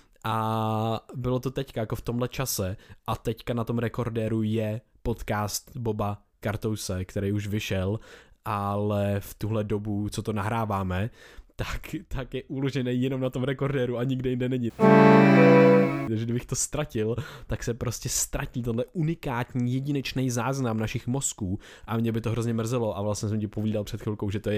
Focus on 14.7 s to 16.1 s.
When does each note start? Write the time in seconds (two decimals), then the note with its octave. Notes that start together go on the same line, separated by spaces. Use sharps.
14.81 C#3 G3 A3 E4
15.37 B4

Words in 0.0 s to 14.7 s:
A bylo to teďka jako v tomhle čase. A teďka na tom rekordéru je podcast Boba Kartouse, který už vyšel. Ale v tuhle dobu, co to nahráváme, tak, tak je uložený jenom na tom rekordéru a nikde jinde není.